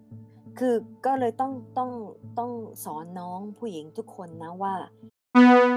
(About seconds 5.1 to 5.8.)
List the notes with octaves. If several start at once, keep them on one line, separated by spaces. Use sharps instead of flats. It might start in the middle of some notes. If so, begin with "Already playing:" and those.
B3